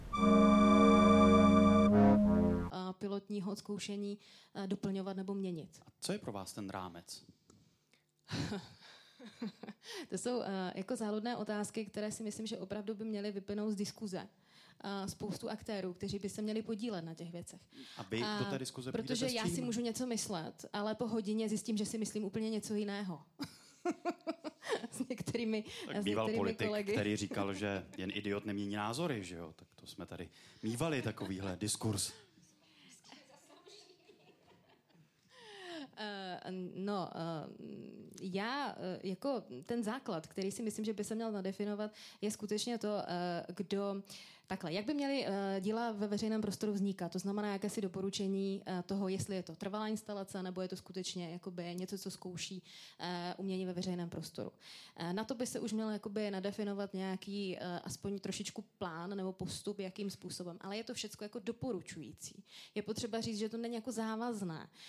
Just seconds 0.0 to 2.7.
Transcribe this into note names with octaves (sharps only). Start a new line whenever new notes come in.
F#2 G#3 D6
G#2 C#3
F2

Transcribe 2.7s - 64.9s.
eh, pilotního zkoušení eh, doplňovat nebo měnit. A co je pro vás ten rámec? to jsou uh, jako záludné otázky, které si myslím, že opravdu by měly vyplynout z diskuze uh, spoustu aktérů, kteří by se měli podílet na těch věcech. A vy uh, do té diskuze Protože já si můžu něco myslet, ale po hodině zjistím, že si myslím úplně něco jiného. s některými, tak s býval některými politik, kolegy. který říkal, že jen idiot nemění názory, že jo? Tak to jsme tady mývali takovýhle diskurs. Uh, no, uh, já uh, jako ten základ, který si myslím, že by se měl nadefinovat, je skutečně to, kdo Takhle, jak by měly uh, díla ve veřejném prostoru vznikat? To znamená jakési doporučení uh, toho, jestli je to trvalá instalace, nebo je to skutečně jakoby něco, co zkouší uh, umění ve veřejném prostoru. Na to by se už měl jakoby nadefinovat nějaký aspoň trošičku plán nebo postup, jakým způsobem. Ale je to všechno jako doporučující. Je potřeba říct, že to není jako závazné.